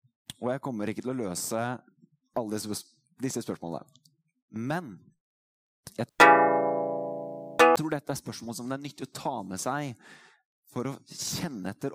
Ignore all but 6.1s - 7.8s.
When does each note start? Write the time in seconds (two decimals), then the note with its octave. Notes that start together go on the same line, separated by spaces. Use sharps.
6.20 C#3 E3 G3
7.59 E3 B3